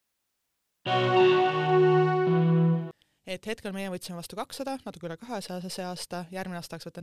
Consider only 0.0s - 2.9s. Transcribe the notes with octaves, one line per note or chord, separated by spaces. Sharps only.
B2 F#4 C#5 D#5
D#3 A5 A#5
E3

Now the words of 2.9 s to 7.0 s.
et hetkel meie võtsime vastu kakssada, natuke üle kahesaja see aasta, järgmine aasta tahaks võtta